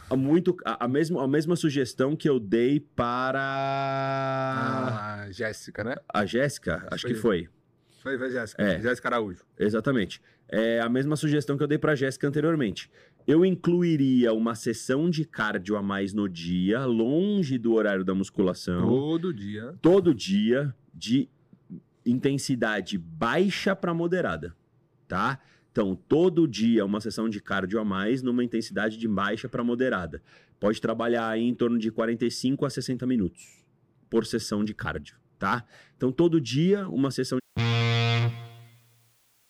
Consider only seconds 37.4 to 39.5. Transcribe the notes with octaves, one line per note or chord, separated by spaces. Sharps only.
A#2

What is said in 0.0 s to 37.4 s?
A, muito, a, a, mesma, a mesma sugestão que eu dei para... A Jéssica, né? A Jéssica, acho que foi. Foi, foi Jéssica. É. Jéssica Araújo. Exatamente. É a mesma sugestão que eu dei para Jéssica anteriormente. Eu incluiria uma sessão de cardio a mais no dia, longe do horário da musculação. Todo dia. Todo dia, de intensidade baixa para moderada, tá? Então, todo dia uma sessão de cardio a mais numa intensidade de baixa para moderada. Pode trabalhar aí em torno de 45 a 60 minutos por sessão de cardio tá? Então, todo dia, uma sessão